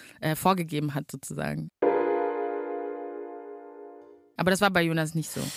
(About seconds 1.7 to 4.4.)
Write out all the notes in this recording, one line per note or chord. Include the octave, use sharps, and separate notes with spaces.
D4 F4 G#4 A#4 B4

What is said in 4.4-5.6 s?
Aber das war bei Jonas nicht so.